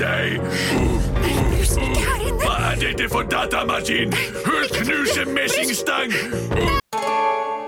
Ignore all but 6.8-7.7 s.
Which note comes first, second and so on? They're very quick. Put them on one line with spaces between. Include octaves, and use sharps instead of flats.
A3 G#4 C#5 D4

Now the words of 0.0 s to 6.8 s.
deg. Brus, ikke her er dette for datamaskin? Hun knuser messingstang.